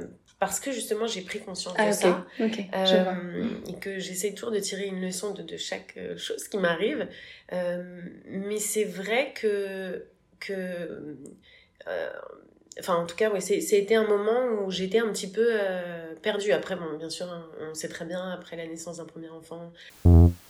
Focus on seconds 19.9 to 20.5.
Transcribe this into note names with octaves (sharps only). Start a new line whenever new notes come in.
F2
E2
F2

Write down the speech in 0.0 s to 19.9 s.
parce que justement j'ai pris conscience de ah, ça. Et que j'essaie toujours de tirer une leçon de, de chaque chose qui m'arrive. Mais c'est vrai que que euh, enfin en tout cas ouais c'était un moment où j'étais un petit peu euh, perdue. Après bon bien sûr hein, on sait très bien après la naissance d'un premier enfant